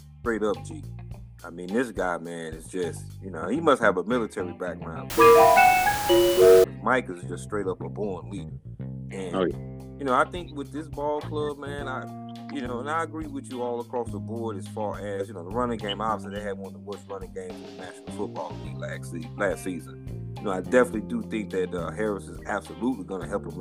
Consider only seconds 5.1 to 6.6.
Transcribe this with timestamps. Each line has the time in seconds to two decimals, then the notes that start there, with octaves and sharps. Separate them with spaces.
5.17 E4 A#4 B5 D6 G#6 D#7
5.35 E5 F5 G5 B5
5.56 F#5 G5 F#6 C#7 E7
5.86 G#5 G#6
6.09 F4 C#5 F#7
6.37 F#4 A#4 E5